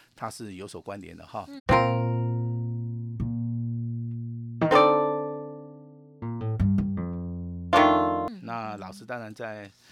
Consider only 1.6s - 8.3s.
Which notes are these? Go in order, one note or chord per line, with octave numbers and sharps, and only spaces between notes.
A#2 C4 F4 A#4
A#2
D#3
D3 C4 D#4 A4 D5
A#2
A2
G2
G2
F2
D#3 A3 D4 F4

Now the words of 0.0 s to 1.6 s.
它是有所关联的哈。